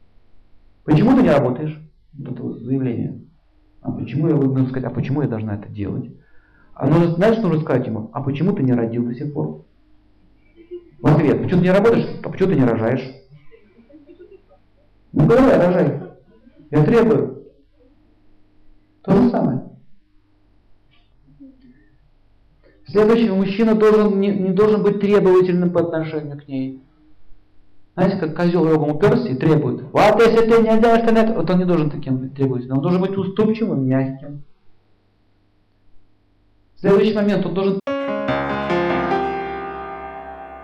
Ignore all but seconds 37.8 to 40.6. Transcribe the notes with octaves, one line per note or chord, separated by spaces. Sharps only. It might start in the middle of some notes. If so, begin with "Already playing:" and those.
C#4
G#3
C#2
G#3
F3
C2
G4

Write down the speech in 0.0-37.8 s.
Почему ты не работаешь? Вот это вот заявление. А почему я нужно сказать, а почему я должна это делать? А нужно, знаешь, нужно сказать ему, а почему ты не родил до сих пор? В ответ, почему ты не работаешь, а почему ты не рожаешь? Ну говори, рожай. Я требую. То же самое. Следующий, мужчина должен, не, не должен быть требовательным по отношению к ней. Знаете, как козел рогом уперся и требует. Вот если ты не делаешь, то нет. Вот он не должен таким быть требовательным. Он должен быть уступчивым, мягким. Следующий момент. Он должен